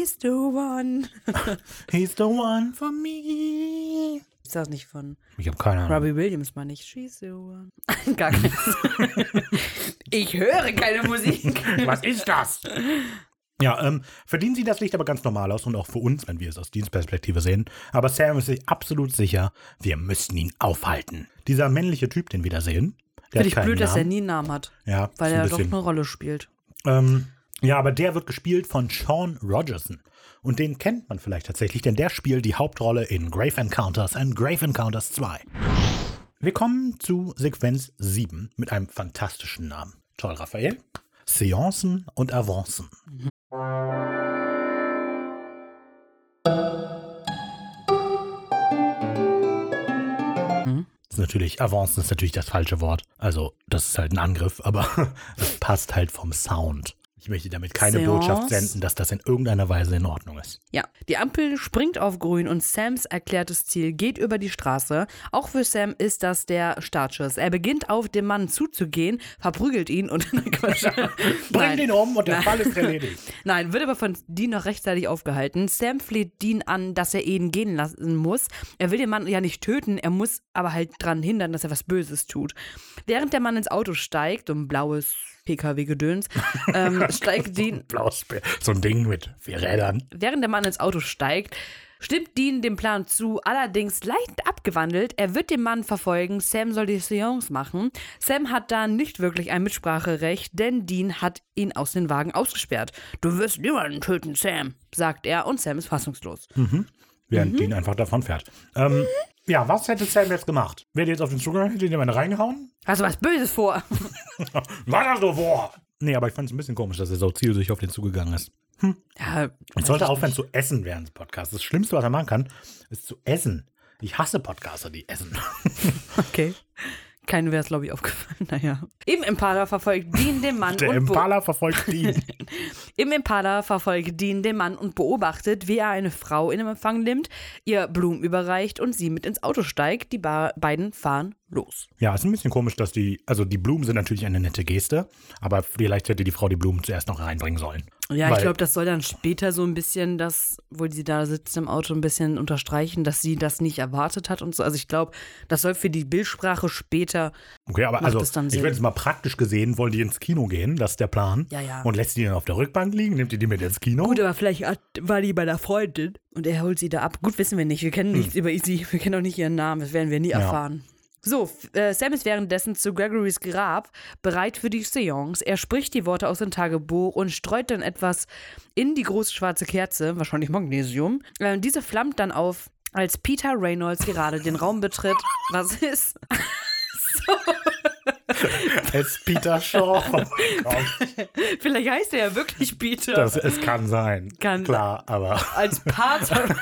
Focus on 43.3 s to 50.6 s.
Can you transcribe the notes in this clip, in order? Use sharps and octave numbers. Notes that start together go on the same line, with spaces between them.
C3
D#2 G#3 C4 D4 F4 D5
E3
G#5
G4
G5
D4
A2
G4
E4
C#5
C4
D4
F3
F5